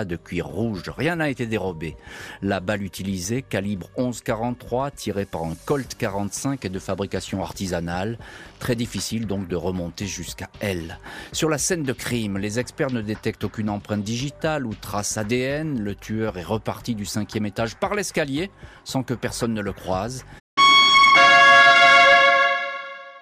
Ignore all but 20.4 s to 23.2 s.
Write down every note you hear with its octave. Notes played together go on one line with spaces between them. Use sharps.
C#6
C#5 F5